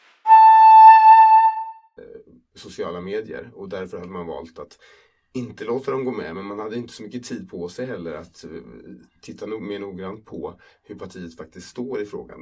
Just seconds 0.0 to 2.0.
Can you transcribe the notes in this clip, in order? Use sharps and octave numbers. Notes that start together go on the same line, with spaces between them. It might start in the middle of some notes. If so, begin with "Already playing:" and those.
A5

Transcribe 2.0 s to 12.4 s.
sociala medier. Och därför hade man valt att inte låta dem gå med, men man hade inte så mycket tid på sig heller att eh, titta no- mer noggrant på hur partiet faktiskt står i frågan.